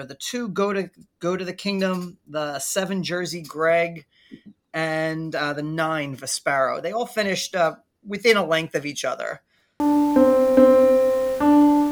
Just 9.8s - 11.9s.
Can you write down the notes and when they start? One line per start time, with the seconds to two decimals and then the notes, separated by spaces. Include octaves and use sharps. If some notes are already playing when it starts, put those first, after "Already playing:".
Already playing: D4
10.16 C4
10.57 C4
11.40 D4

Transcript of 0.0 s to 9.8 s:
the two go to go to the kingdom, the seven Jersey Greg, and uh, the nine Vesparo. They all finished uh, within a length of each other.